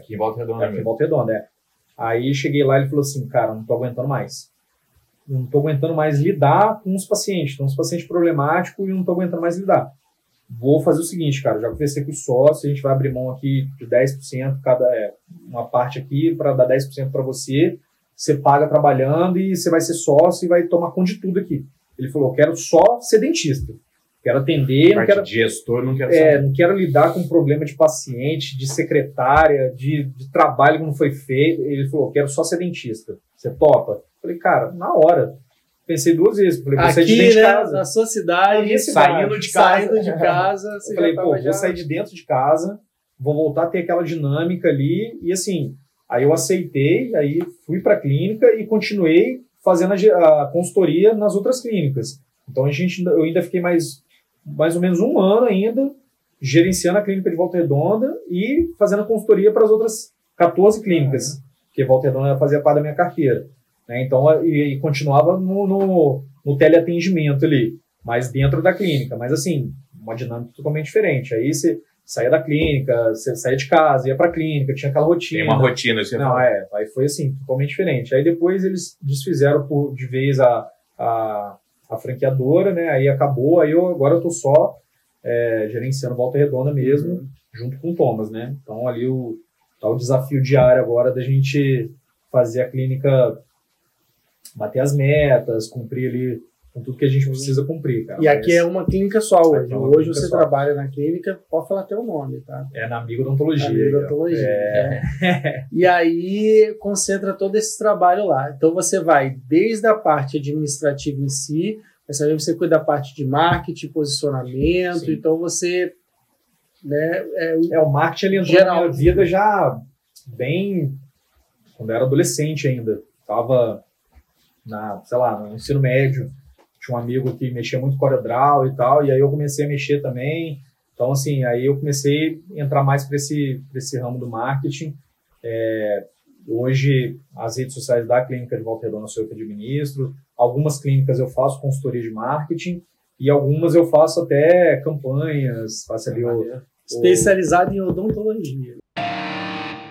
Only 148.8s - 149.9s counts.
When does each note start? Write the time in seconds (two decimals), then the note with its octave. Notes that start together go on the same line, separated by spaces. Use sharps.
148.97 F#2 A2 D3 D#3 F5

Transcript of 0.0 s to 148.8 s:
Aqui em Volta Redonda Aqui em. Volta Redonda, é. Aí cheguei lá e ele falou assim, cara, não tô aguentando mais. Não tô aguentando mais lidar com os pacientes. Tem uns pacientes problemáticos e não tô aguentando mais lidar. Vou fazer o seguinte, cara, já conversei com os sócios, a gente vai abrir mão aqui de 10%, cada, é, uma parte aqui para dar 10% para você, você paga trabalhando e você vai ser sócio e vai tomar conta de tudo aqui. Ele falou, quero só ser dentista. Quero atender, não quero de gestor, não quero é, saber. não quero lidar com problema de paciente, de secretária, de, de trabalho que não foi feito. Ele falou, quero só ser dentista. Você topa? Falei, cara, na hora. Pensei duas vezes. Falei, vou sair de dentro de né, casa. na sua cidade, cidade. Saindo de casa. saindo de casa, falei, já pô, já... vou sair de dentro de casa, vou voltar a ter aquela dinâmica ali. E assim, aí eu aceitei, aí fui para a clínica e continuei fazendo a, a consultoria nas outras clínicas. Então a gente, eu ainda fiquei mais, mais ou menos um ano ainda gerenciando a clínica de Volta Redonda e fazendo consultoria para as outras 14 clínicas, porque Volta Redonda fazia parte da minha carteira. né? Então, e, e continuava no, no, no teleatendimento ali, mas dentro da clínica. Mas assim, uma dinâmica totalmente diferente. Aí você saía da clínica, você saía de casa, ia para a clínica, tinha aquela rotina. Tem uma rotina. Você Não, é, aí foi assim, totalmente diferente. Aí depois eles desfizeram por, de vez a, a, a franqueadora, né? Aí acabou, aí eu agora eu tô só é, gerenciando Volta Redonda mesmo, uhum. junto com o Thomas, né? Então ali o, tá o desafio diário agora da gente fazer a clínica bater as metas, cumprir ali com tudo que a gente precisa cumprir, cara. E aqui é uma clínica só hoje. É hoje você só. trabalha na clínica, pode falar até o nome, tá? É na Amigo Odontologia. Amigo Odontologia. É. é. e aí concentra todo esse trabalho lá. Então você vai desde a parte administrativa em si, mas também você cuida da parte de marketing, posicionamento, Sim. então você né, é, o, é, o marketing ele entrou geral, na minha vida já bem quando eu era adolescente ainda. Tava na, sei lá, no ensino médio tinha um amigo que mexia muito com CorelDRAW e tal, e aí eu comecei a mexer também. Então, assim, aí eu comecei a entrar mais para esse, esse ramo do marketing. É, hoje, as redes sociais da clínica de Volta Redonda sou eu que administro. Algumas clínicas eu faço consultoria de marketing e algumas eu faço até campanhas, faço ali o, Especializado em odontologia.